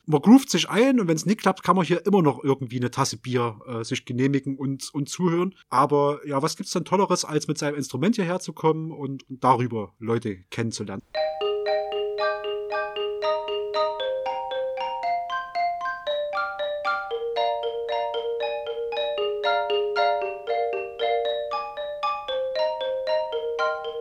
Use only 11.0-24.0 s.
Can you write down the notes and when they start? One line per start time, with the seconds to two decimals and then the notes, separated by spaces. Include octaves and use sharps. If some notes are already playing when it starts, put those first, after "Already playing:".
11.15 D#5 G5
11.41 G#4
11.66 D#5 G5
11.92 G#4
12.18 D#5 G#5 D6 G6
12.44 G#4
12.70 D#5 G#5 D6 G6
12.96 G#4
13.22 D#5 A#5 D#6
13.48 G#4
13.74 D#5 A#5 D#6
14.00 C5
14.26 G5 A#5
14.51 C5
14.77 G5 A#5
15.03 F5
15.30 C6 G6
15.55 F5
15.81 C6 G6
16.07 D5
16.33 G5 D6 F6
16.59 D5
16.85 G5 D6 F6
17.11 A#4
17.36 D5 F5 A#5
17.63 A#4
17.89 D5 F5 A#5
18.14 A#4
18.40 D5 G#5
18.67 A#4
18.92 D5 G#5
19.18 G#4
19.44 D5 F5 A#5 F6
19.70 G#4
19.96 D5 F5 A#5 F6
20.22 G4
20.47 A#4 D5 F5
20.73 G4
20.99 A#4 D5 F5
21.25 D5
21.51 G#5 D6
21.77 D5
22.03 G#5 D6
22.28 C5
22.56 D#5 A#5
22.81 C5
23.07 D#5 A#5
23.32 A#4
23.59 D#5 G5 C6 F6
23.85 A#4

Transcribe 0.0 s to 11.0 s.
Man groovt sich ein und wenn es nicht klappt, kann man hier immer noch irgendwie eine Tasse Bier äh, sich genehmigen und, und zuhören. Aber ja, was gibt's denn Tolleres, als mit seinem Instrument hierher zu kommen und, und darüber Leute kennenzulernen?